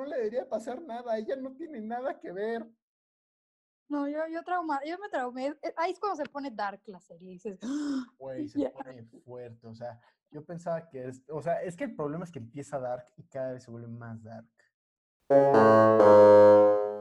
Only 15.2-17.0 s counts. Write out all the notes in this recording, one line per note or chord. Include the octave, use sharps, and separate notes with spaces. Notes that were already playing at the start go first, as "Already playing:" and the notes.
C#3
A2
G#2